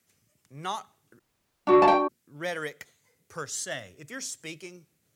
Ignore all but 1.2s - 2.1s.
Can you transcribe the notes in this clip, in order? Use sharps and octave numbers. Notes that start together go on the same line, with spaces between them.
D4 F#4
A5
G5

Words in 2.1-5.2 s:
rhetoric per se. If you're speaking,